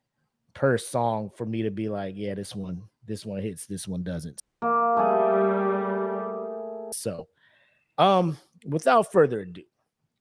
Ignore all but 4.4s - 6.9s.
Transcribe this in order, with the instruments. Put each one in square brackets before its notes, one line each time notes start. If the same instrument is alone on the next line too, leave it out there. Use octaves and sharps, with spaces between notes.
[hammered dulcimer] A#3
[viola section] G3 [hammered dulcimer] A3 G#4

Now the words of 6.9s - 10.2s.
So, um, without further ado,